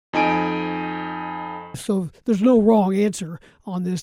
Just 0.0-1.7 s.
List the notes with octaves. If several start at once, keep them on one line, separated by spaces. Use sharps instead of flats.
F2 D#4 G#5 D7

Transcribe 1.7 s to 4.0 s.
So there's no wrong answer on this.